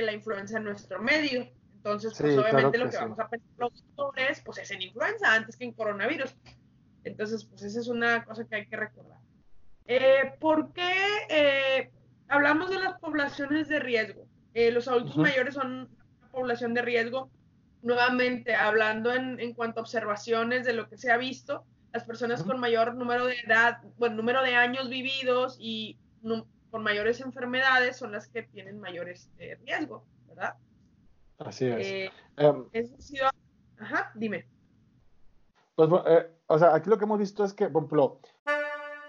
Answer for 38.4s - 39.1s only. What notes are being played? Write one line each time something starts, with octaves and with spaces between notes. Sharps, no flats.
D4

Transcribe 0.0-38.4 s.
la influenza en nuestro medio. Entonces, pues obviamente lo que vamos a pensar los doctores, pues es en influenza antes que en coronavirus. Entonces, pues esa es una cosa que hay que recordar. Eh, ¿Por qué eh, hablamos de las poblaciones de riesgo? Eh, los adultos mayores son una población de riesgo. Nuevamente, hablando en, en, cuanto a observaciones de lo que se ha visto, las personas con mayor número de edad, bueno, número de años vividos y con mayores enfermedades son las que tienen mayores riesgo, ¿verdad? Así es. Eh, em, Ajá, dime. Pues, eh, o sea, aquí lo que hemos visto es que, por ejemplo,